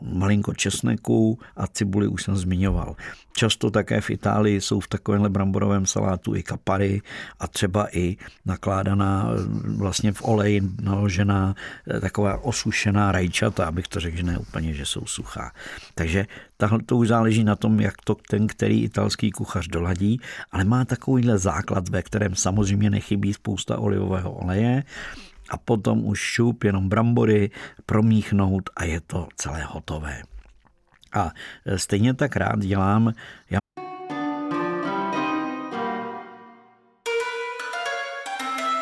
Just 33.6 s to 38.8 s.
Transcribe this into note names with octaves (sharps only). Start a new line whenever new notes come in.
F#4
B3 D4
F3 D5
G3 C#4 E4
C4 D#4 B4 D#5
A#2 G3 A#3 F#4
A#4
B4
F#6
F5
C#5
G5
C4
E5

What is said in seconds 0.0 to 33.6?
malinko česneku a cibuli už jsem zmiňoval. Často také v Itálii jsou v takovémhle bramborovém salátu i kapary a třeba i nakládaná vlastně v oleji naložená eh, taková osušená rajčata, abych to řekl, že ne úplně, že jsou suchá. Takže tahle to už záleží na tom, jak to ten, který italský kuchař doladí, ale má takovýhle základ, ve kterém samozřejmě nechybí spousta olivového oleje, a potom už šup, jenom brambory, promíchnout a je to celé hotové. A stejně tak rád dělám, já